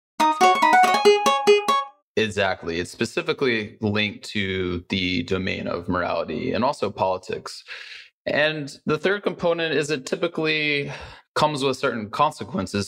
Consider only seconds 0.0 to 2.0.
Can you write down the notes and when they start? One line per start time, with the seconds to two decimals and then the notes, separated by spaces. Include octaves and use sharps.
0.20 D#4 D#6
0.41 F#4 C#5
0.55 C#6
0.62 D#4 B5
0.73 F#5
0.83 F#4 C#5 D#5
0.94 G#5
1.05 G#4
1.26 C#5
1.47 G#4
1.68 C#5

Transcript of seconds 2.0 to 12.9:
Exactly. It's specifically linked to the domain of morality and also politics. And the third component is it typically comes with certain consequences.